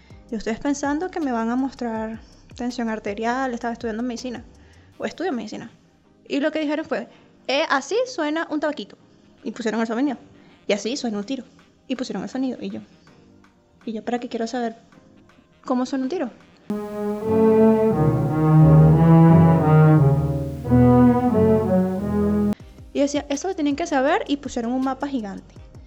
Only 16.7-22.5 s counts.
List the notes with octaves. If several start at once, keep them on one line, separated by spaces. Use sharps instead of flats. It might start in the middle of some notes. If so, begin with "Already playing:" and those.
Already playing: G#3
F#2 C#3 A3
C#2 B2 D#3
D#3
D#2 C#3
E3
F#2 C#3
D#3
D#2 C#3
E2 B2 B3
F#2 C#3 A3
F#3
E2 B2 G#3